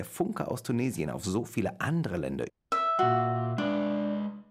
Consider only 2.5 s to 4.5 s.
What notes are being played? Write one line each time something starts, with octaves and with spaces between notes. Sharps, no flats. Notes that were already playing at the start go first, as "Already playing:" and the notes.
E5
A#2 F4 F#4
G#3 D4 B4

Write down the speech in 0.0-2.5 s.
Funke aus Tunesien auf so viele andere Länder